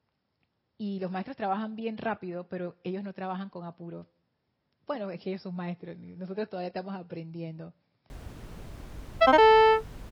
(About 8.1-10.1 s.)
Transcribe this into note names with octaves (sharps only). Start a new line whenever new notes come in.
E5
C4
D#4
A4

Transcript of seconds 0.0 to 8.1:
y los maestros trabajan bien rápido, pero ellos no trabajan con apuro. Bueno, es que ellos son maestros, nosotros todavía estamos aprendiendo.